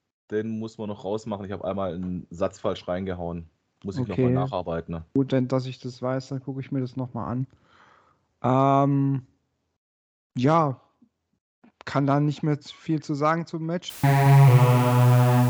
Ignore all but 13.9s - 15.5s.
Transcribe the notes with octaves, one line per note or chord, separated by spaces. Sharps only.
C#3
C#3
B2